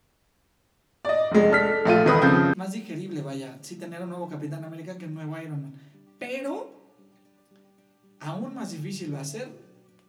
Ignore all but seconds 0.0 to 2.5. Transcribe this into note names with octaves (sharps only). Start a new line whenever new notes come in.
D5 D#5
F1 G#3
D4 A4 F6 B6
A#1 A3 F4 D#7
E1 D#3 B4 D#6
C#3 F3 C4 G6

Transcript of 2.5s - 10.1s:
más digerible, vaya, sí tener un nuevo Capitán América que un nuevo Iron Man. Pero aún más difícil va a ser